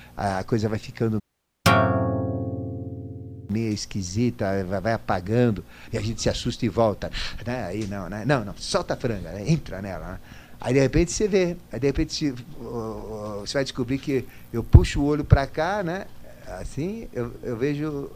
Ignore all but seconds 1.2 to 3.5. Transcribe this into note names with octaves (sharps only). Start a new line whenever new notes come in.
F#2 A2 C3 A#3 C#4 G5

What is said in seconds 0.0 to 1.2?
a coisa vai ficando